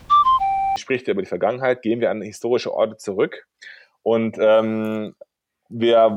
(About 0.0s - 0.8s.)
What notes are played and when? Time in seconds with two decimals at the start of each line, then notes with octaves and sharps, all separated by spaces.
0.10 D6
0.25 C6
0.40 G5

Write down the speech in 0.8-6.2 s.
spricht ja über die Vergangenheit, gehen wir an historische Orte zurück. Und ähm, wir